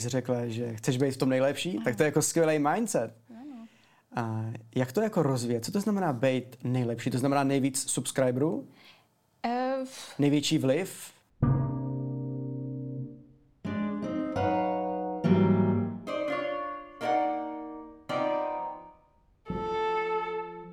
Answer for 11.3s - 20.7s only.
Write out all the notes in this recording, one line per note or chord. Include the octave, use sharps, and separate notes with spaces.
C3 A#3 D4
G#3 D4
C4 D#4
F#3 D#4 B4 C#5 F5 F#5
G#2 E3 F#3 G3 A#3
D#4 C5 D5
D4 F4 C#5
A#3 D#4 A4 A#4 D5 F#5
F3 B3 C4 D#4 D5
F3 A4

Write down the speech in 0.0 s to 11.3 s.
jsi řekla, že chceš být v tom nejlepší, Aha. tak to je jako skvělý mindset. A jak to jako rozvíjet? Co to znamená být nejlepší? To znamená nejvíc subscriberů? Uh, Největší vliv?